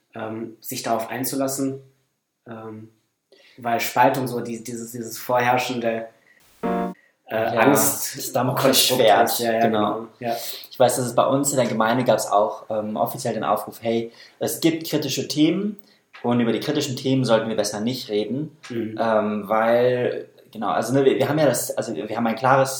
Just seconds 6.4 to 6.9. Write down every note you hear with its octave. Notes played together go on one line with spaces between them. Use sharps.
F#3 A#3 D4 F4